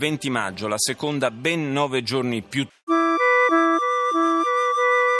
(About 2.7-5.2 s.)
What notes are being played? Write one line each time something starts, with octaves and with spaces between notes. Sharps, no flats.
E4 D6
B4
E4
B4
E4
B4
B4